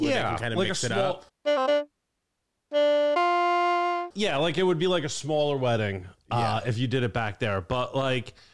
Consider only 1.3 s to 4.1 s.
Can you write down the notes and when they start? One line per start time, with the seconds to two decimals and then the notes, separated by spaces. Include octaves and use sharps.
1.46 D4
1.57 C4
1.67 D4
2.74 D4
3.16 F4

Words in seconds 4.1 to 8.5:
Yeah, like it would be like a smaller wedding uh, Yeah. if you did it back there. But like